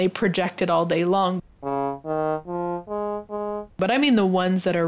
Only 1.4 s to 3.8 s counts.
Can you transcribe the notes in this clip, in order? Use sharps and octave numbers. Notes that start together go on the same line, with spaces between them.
C#3
D#3
F3
G#3
G#3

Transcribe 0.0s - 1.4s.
they project it all day long.